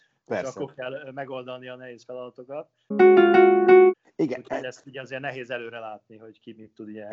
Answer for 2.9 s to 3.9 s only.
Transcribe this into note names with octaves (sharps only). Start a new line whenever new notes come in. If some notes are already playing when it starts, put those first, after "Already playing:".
Already playing: G#3 C#4
F#4
F4
F#4
F#4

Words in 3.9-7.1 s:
Igen. Úgyhogy ezt ugye azért nehéz előre látni, hogy ki mit tud ilyen.